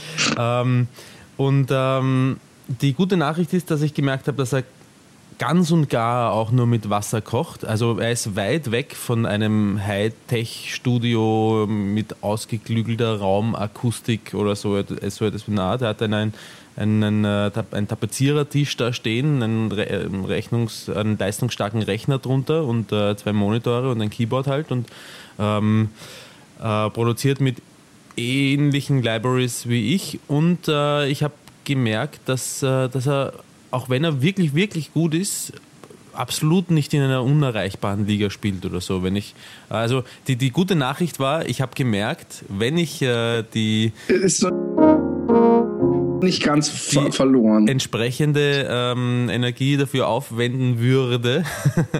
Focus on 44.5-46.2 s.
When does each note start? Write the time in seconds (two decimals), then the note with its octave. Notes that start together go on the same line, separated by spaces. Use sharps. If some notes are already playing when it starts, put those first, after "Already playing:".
Already playing: F3 G#3 C#4
44.77 F2 D#3 A#3 C#4 D#4
45.29 F3 G#3 A#3 F4 G#4
45.80 F2 C#3 F3